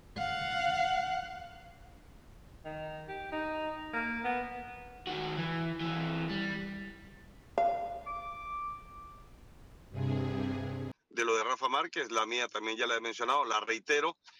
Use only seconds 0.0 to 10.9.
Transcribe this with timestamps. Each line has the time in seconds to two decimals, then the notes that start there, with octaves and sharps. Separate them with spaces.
0.18 F5 F#5
2.65 D#3
3.08 G4
3.32 D#4
3.94 A#3
4.24 B3
5.07 D#3 F#4
5.38 E3
5.80 E3 C4
6.29 G3
7.58 F5
8.06 D6
9.90 G2 C3 G#4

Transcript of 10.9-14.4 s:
de lo de Rafa Márquez, la mía también ya la he mencionado, la reitero.